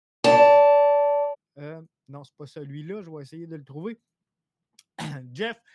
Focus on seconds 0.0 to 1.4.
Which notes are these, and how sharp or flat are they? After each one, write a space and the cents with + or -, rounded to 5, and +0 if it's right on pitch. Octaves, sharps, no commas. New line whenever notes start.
D5 -30 A5 +0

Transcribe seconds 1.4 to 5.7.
euh, non, c'est pas celui-là, je vais essayer de le trouver. Jeff,